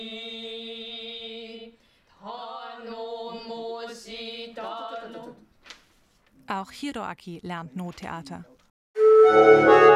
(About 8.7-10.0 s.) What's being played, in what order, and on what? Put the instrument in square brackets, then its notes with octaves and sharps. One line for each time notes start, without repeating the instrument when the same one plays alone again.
[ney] A4
[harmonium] D2 A2 F#5
F#4 G#4 C#5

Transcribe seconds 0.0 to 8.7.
い頼もしたの Auch Hiroaki lernt Nottheater.